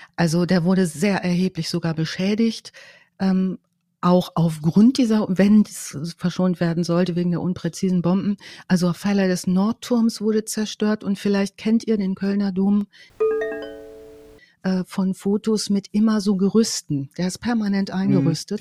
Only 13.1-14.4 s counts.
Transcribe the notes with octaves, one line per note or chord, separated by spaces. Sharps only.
A4
D4
E5
D4
C#5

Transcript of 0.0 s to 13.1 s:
Also der wurde sehr erheblich sogar beschädigt. Ähm, auch aufgrund dieser, wenn dies verschont werden sollte, wegen der unpräzisen Bomben. Also Pfeiler des Nordturms wurde zerstört und vielleicht kennt ihr den Kölner Dom